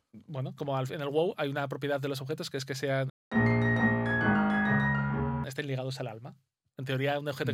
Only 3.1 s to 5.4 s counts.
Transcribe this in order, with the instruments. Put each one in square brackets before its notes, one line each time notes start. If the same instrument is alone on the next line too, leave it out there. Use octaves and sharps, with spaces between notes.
[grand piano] A#1 A#2 A#6
C7
A#6
A#1 A#2 A#6
G#6
G#1 G#2 D#3 F#6
F6
G#6
C#2 C#3 A#6
A#6
F6
D#2 C#3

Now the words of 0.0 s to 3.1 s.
bueno, como en el WoW hay una propiedad de los objetos que es que sean,